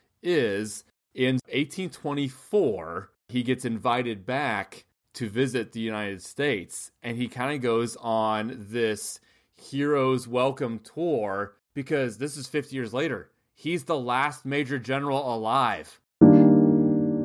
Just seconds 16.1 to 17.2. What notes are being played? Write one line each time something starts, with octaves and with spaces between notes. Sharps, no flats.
D#3 G3 A#3 D4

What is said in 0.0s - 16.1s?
is in 1824 he gets invited back to visit the United States and he kind of goes on this heroes welcome tour because this is 50 years later. He's the last major general alive.